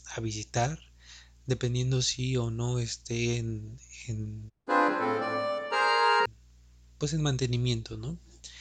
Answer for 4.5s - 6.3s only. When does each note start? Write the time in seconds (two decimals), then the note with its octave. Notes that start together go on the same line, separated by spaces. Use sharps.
4.69 C4 D4 F4 G#4 B4 C5
4.99 A2 C4 A4
5.21 D5
5.72 G#4 A#4 C5 A#5 F6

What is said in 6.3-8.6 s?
pues en mantenimiento, ¿no?